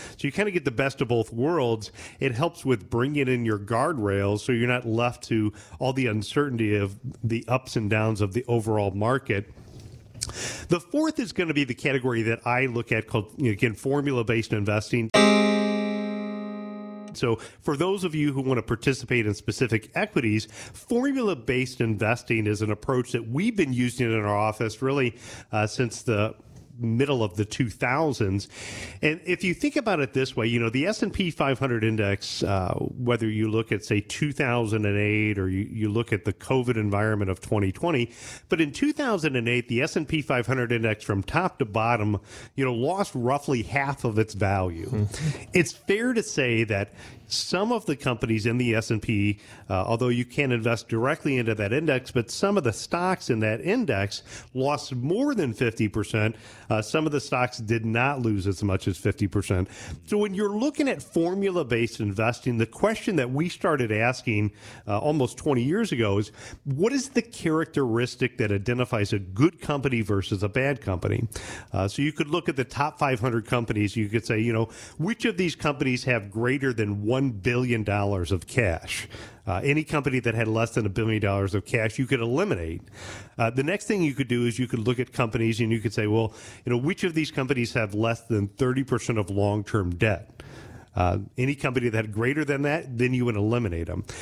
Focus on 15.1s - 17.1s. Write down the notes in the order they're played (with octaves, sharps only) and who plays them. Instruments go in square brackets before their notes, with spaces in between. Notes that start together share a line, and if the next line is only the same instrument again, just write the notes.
[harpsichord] G#3 C4 G4